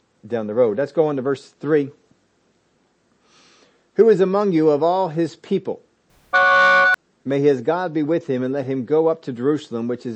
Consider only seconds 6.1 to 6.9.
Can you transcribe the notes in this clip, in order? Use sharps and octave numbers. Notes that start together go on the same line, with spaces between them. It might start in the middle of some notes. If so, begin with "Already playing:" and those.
C#5 F#5 D6